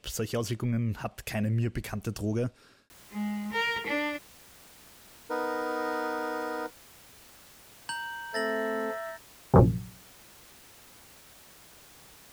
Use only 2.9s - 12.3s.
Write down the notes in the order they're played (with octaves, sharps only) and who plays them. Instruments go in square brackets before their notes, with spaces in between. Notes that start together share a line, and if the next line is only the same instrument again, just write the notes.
[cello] G#3
A#4
D4
[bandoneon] B3 D#4 A#4 B4
[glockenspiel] A#5 G6 F#7
[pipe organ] A3 C4 A4 [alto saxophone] E5 [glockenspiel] A6 A#6 F#7
[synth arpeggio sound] A#1 F#2 C3